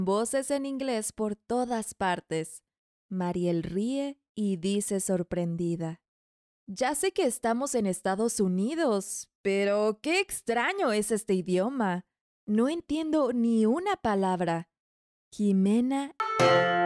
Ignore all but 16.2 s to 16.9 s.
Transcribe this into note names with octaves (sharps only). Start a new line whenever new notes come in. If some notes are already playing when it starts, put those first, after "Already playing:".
Already playing: A4
F3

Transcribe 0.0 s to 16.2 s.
voces en inglés por todas partes. Mariel ríe y dice sorprendida. Ya sé que estamos en Estados Unidos, pero qué extraño es este idioma. No entiendo ni una palabra. Jimena